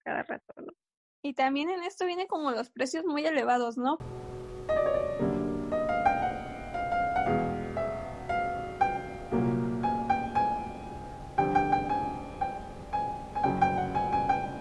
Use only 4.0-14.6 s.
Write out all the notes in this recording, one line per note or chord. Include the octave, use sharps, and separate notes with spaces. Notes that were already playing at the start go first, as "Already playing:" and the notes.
Already playing: E1 B2
D#5
D5
C#5
D5
G1 F#2 D3 G3 A#3
D#5
F5
G5
F#5
F5
F5
F#5
E2 B2 G#3 F5
E5
F5
G5
C2 A#2 F#3 A#3
G#5
G5
G#5
F2 D3 G3 G5
G5
G5
G#5
G5
G#5
G#5
F#1 F#2 C#3 F#3 G5
G5
F#5
G#5
G#5
G5